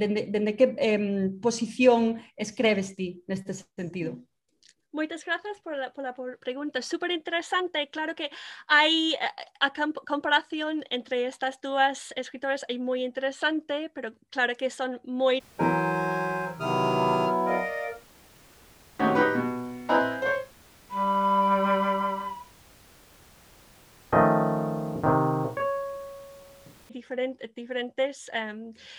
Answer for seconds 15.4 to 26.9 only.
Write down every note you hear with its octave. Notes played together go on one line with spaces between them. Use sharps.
E3 F#3 A#4 C5 G#5
C3 D#3 F#3 B3 E4 D#6 F6
A#4 D5 D#5 F5
D#3 A3 C4 C#4 F#4 G4
D#4 G4 B4
B2
C4 E4 B4 D#5 G#5 A#5
C5 C#5
G3 B5
D#3 F3 A3 C#4 D#5
C3 D#3
C#5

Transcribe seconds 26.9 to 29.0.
diferentes, diferentes um,